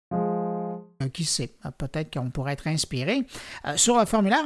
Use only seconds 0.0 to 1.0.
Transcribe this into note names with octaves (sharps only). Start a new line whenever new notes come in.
F3 G#3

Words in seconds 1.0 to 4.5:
euh, qui sait, peut-être qu'on pourrait être inspiré. Euh, sur le formulaire